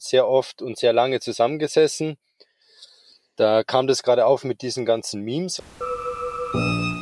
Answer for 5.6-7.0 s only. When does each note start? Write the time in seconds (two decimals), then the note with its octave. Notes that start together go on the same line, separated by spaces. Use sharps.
5.81 B4 D6 E6
6.54 A#1 D#6 E7